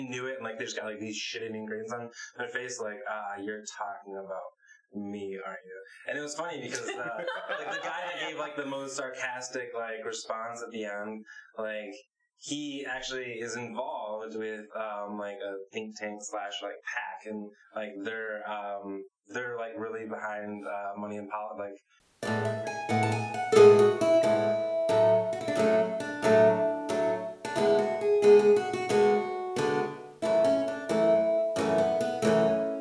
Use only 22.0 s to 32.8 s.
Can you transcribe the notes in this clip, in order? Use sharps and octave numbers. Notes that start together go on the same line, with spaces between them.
A2 G#3 B3 D5
E5
G#5
A2 G#3 B3 F#5
A5
G#5
F#5
A4
A2 G#3 B3 G#4
F#4
E4
A2 G#3 B3 E4
A2 F#3 A3
F#4
E4
D4
A2 F#3 A3 C#4
D4
A2 F#3 A3
A2 F#3 A3
D4
D2 D3 G#3 B3 E4
F#4
G#4
D2 D3 G#3 B3 G#4
G#4
F#4
F#4
D2 D3 G#3 B3 F#4
D2 D3 G#3 B3
F#2 E3 A3 E4
C#4
D4
F#2 E3 A3 E4
F#2 E3 A3 C#4
B3
B3
F#2 E3 A3 C#4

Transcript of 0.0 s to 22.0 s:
knew it, and like they just got like these shit eating grins on their face, like, ah, you're talking about me, aren't you? And it was funny because uh, like the guy that gave like the most sarcastic like response at the end, like he actually is involved with um like a think tank slash like PAC and like they're um they're like really behind uh money in pol like